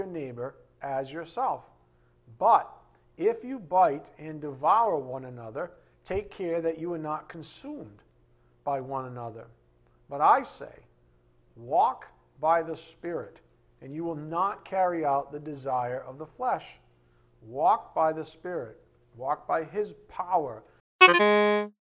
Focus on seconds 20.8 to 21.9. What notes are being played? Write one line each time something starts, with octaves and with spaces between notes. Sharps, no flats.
F#4
F3
F4
G#3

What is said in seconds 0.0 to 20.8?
your neighbor as yourself. But if you bite and devour one another, take care that you are not consumed by one another. But I say, walk by the Spirit, and you will not carry out the desire of the flesh. Walk by the Spirit, walk by His power.